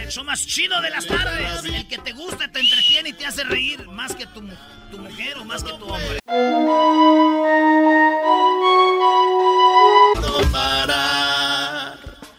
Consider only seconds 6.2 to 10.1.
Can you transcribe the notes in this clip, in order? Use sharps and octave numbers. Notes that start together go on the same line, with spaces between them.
B3 F5
D#4
B5
A#5
A#5
F#4 B5
C#6
B5
B5
G#4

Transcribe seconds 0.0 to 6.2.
El show más chido de las tardes. El que te gusta, te entretiene y te hace reír más que tu mujer o más que tu hombre.